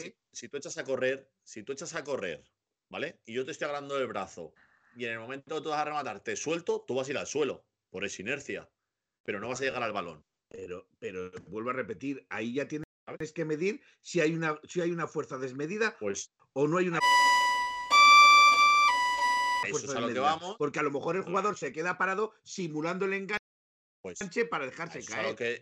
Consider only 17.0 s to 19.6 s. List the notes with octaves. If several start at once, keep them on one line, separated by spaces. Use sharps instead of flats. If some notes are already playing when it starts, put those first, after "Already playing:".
Already playing: B5
D6
D6
B5
B5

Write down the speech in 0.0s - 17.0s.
si, si tú echas a correr, si tú echas a correr, ¿vale? Y yo te estoy agarrando el brazo y en el momento que tú vas a rematar, te suelto, tú vas a ir al suelo, por esa inercia, pero no vas a llegar al balón. Pero, pero vuelvo a repetir, ahí ya tienes que medir si hay una, si hay una fuerza desmedida Pues o no hay una